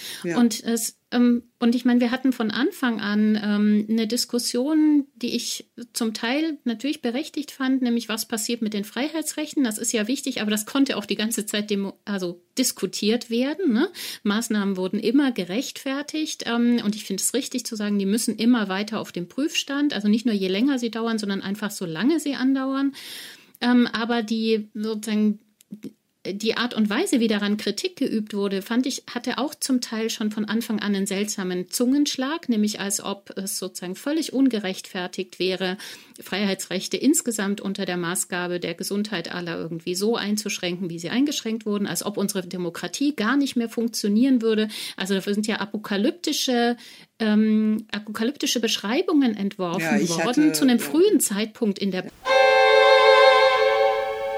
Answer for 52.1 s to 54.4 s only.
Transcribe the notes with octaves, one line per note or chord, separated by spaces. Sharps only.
A4 C5 C#5 G5